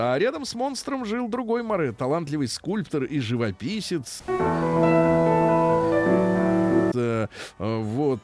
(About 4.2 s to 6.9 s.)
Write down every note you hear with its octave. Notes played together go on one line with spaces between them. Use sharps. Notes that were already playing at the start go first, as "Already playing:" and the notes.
F#4
E2 A4
B4
E3 A3
E5
E2 B4
A4
E3 A3
B4
A2 B4
D5
F#3 A3
A2
F#3 A3